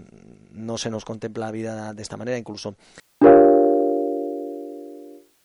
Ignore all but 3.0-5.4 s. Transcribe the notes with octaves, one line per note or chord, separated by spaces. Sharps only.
D4 F4 G4 A#4 C#5 F5